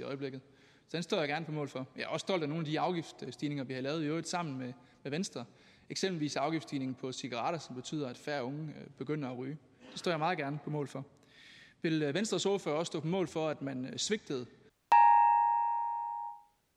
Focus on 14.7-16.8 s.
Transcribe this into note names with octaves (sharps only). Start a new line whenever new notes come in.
G#5 A#5